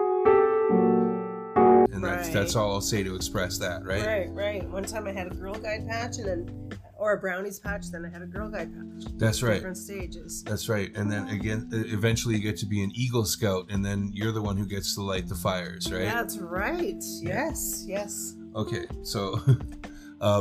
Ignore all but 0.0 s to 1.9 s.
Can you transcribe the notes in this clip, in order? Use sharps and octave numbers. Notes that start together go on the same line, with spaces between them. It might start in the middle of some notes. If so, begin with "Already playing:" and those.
Already playing: F#4 G#4
G4 A4
A#2 F#3
A#2 G3 F#4 G#4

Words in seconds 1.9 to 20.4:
and that's that's all I'll say to express that, right? Right, right. One time I had a Girl Guide patch and then, or a Brownies patch, then I had a Girl Guide patch. That's right. Different stages. That's right. And then again, eventually you get to be an Eagle Scout, and then you're the one who gets to light the fires, right? That's right. Yes, yes. Okay, so uh,